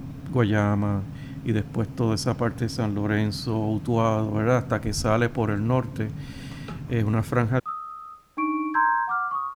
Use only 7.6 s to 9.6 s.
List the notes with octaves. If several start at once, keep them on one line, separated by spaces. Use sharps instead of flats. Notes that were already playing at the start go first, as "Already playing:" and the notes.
D#6 E6
D4 D#4 C#6 D7
A#5 C6 E6 G6 G#6
F#5 D6 F6
C#6 D#6